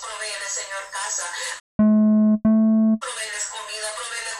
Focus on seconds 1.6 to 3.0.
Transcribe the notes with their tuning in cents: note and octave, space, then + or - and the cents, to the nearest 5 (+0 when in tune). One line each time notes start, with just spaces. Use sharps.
A3 -45
A3 +0